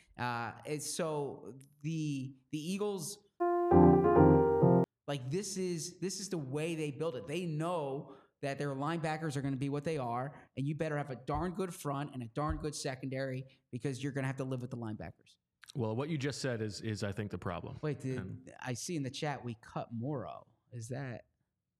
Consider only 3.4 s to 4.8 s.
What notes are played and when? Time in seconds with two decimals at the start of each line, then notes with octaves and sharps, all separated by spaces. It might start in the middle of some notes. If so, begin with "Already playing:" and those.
Already playing: F4
3.71 F2 D3 F3 G4
3.82 G4
3.93 G4
4.04 F4 G#4
4.15 F2 D#3 G4 A#4
4.61 C3 F3